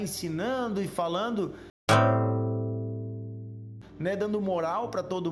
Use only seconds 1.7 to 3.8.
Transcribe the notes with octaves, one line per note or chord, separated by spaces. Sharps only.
A2 G3 C4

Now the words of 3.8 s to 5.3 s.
né, dando moral para todo